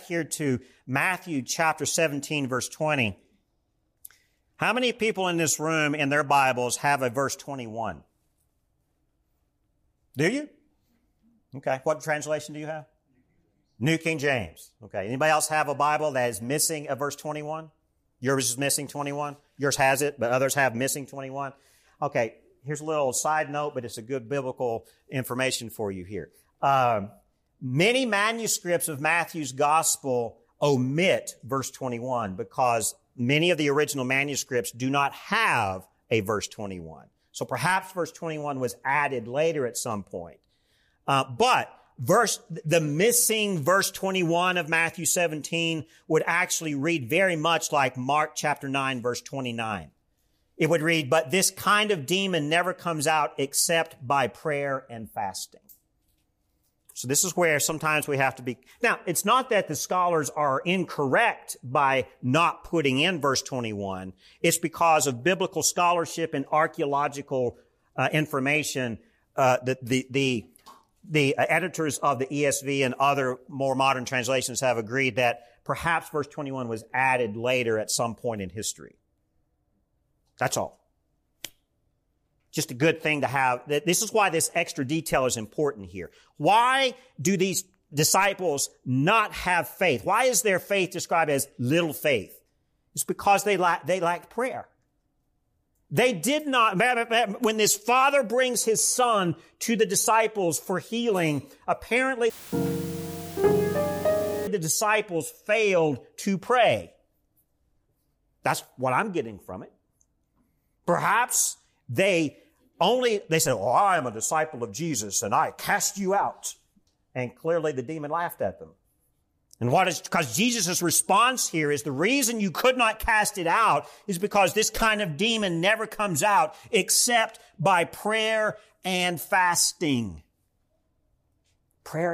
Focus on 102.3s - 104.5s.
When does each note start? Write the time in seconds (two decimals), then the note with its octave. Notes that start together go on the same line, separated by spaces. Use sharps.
102.52 F#2 C#3 E3 A#4
103.37 G4
103.43 F#2 C#3 E3 G#4
103.75 D5
104.05 D#5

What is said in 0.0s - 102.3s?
here to Matthew chapter 17 verse 20, how many people in this room in their Bibles have a verse 21? Do you? Okay. What translation do you have? New King James. Okay. Anybody else have a Bible that is missing a verse 21? Yours is missing 21? Yours has it, but others have missing 21? Okay. Here's a little side note, but it's a good biblical information for you here. Um, many manuscripts of Matthew's gospel omit verse 21 because many of the original manuscripts do not have a verse 21. So perhaps verse 21 was added later at some point. Uh, but verse, the missing verse 21 of Matthew 17 would actually read very much like Mark chapter 9 verse 29. It would read, but this kind of demon never comes out except by prayer and fasting. So this is where sometimes we have to be. Now, it's not that the scholars are incorrect by not putting in verse 21. It's because of biblical scholarship and archaeological uh, information uh, that the the the uh, editors of the ESV and other more modern translations have agreed that perhaps verse 21 was added later at some point in history. That's all. Just a good thing to have. This is why this extra detail is important here. Why do these disciples not have faith? Why is their faith described as little faith? It's because they lack, they prayer. They did not, when this father brings his son to the disciples for healing, apparently